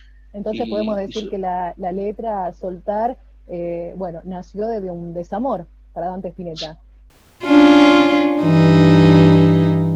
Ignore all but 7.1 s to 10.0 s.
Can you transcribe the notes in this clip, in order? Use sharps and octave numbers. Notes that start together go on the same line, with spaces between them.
C#4 D4 F4
G2 E3 D#4